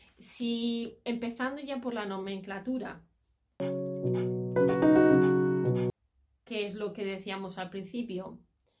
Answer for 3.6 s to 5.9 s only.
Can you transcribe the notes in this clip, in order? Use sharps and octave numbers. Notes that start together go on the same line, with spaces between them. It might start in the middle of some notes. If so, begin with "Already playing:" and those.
Already playing: C#3 F#3 C#5
B2 F#3
C#3 F#3 B4
F#4
D#4
F#4
C#3 F#3
B2 F#3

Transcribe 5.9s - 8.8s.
que es lo que decíamos al principio,